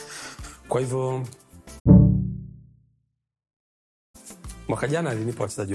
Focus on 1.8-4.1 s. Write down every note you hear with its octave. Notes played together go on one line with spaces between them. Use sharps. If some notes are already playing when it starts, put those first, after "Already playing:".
B1 E2 A#2 D3 F#3